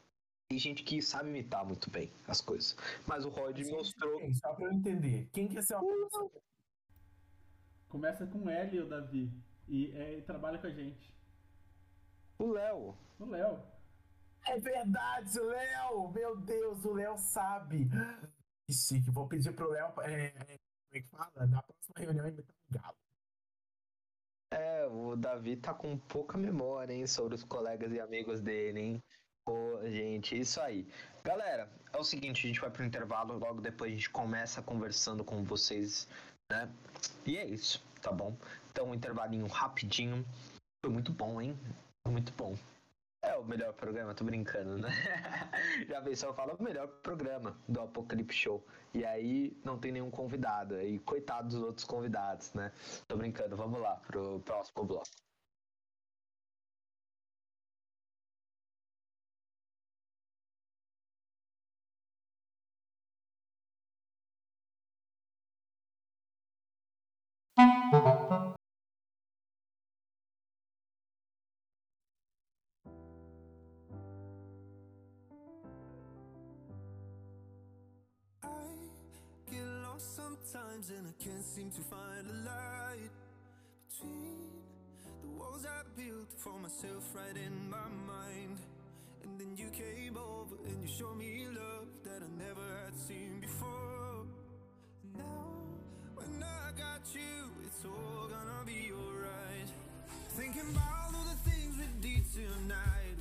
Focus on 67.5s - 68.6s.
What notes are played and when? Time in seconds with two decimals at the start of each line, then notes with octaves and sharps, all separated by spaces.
67.58 B3
67.93 D3
68.05 C3
68.31 F#3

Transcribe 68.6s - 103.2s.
Sometimes and I can't seem to find a light between the walls I built for myself right in my mind. And then you came over and you showed me love that I never had seen before. And now, when I got you, it's all gonna be alright. Thinking about all the things we did tonight.